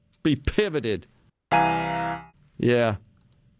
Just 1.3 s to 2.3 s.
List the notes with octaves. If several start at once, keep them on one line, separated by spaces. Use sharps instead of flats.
C2 E3 F5 G#5 A#5 D#7